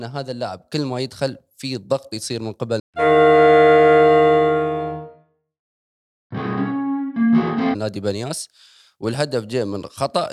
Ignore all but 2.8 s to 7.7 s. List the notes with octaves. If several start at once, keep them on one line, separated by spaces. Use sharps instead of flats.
E2 D#3 F5
B2 G3 G#4
C#4
A#3
E3 A#3 F#4 G#4
A3 C4 F5